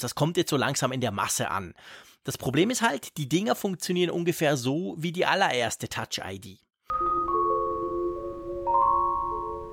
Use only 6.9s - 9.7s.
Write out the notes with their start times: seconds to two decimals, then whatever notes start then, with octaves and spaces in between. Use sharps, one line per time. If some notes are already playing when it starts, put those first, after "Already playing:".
Already playing: C5 D#6
7.01 F4
7.06 D#6
7.17 F4
7.28 C#6
7.34 A4
7.50 C5
7.66 F4
7.82 F4
7.99 F4
8.16 C#5
8.33 F4
8.49 C#5
8.66 C#5 A#5
8.74 C6
8.82 F4 C#6
8.98 C#5
9.14 F4
9.31 A4
9.47 C#5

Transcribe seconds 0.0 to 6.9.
Das kommt jetzt so langsam in der Masse an. Das Problem ist halt, die Dinger funktionieren ungefähr so wie die allererste Touch-ID.